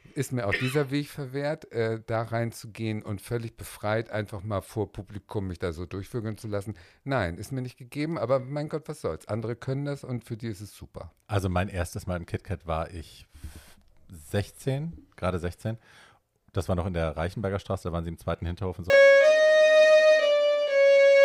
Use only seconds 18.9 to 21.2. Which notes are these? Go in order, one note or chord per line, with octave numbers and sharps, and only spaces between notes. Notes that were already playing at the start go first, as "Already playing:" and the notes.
Already playing: C#5
D#5
D5
C#5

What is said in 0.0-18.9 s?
ist mir auch dieser Weg verwehrt, äh, da reinzugehen und völlig befreit einfach mal vor Publikum mich da so durchführen zu lassen. Nein, ist mir nicht gegeben, aber mein Gott, was soll's. Andere können das und für die ist es super. Also mein erstes Mal im KitKat war ich 16, gerade 16. Das war noch in der Reichenberger Straße, da waren sie im zweiten Hinterhof in so